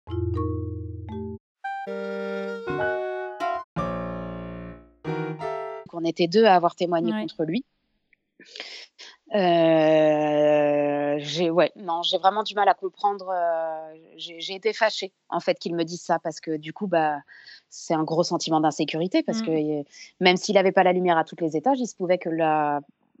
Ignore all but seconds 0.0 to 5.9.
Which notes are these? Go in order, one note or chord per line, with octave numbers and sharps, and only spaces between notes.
F2 A2 E4 F4
D#4 A#4 C#6
A3 G4
G5
G3 A#4
D3 F#4 C6
D#5 G#5 F#6
E4 F#4 F5 C6
A#1 C5 C#5 D6
D#3 E3 F#4 A#4
G4 A4 E5 F5 A#5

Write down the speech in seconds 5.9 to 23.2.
qu'on était deux à avoir témoigné Ouais. contre lui. Euh, j'ai ouais, non, j'ai vraiment du mal à comprendre. euh, j'ai été fâchée en fait qu'il me dise ça parce que du coup, bah, c'est un gros sentiment d'insécurité parce Mm. que euh, même s'il n'avait pas la lumière à tous les étages, il se pouvait que la